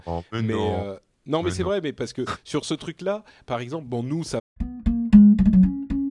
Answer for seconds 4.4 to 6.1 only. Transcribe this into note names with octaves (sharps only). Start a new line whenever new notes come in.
B3
A#3
G#3
F#3
G#3
F#3
C#4
C#4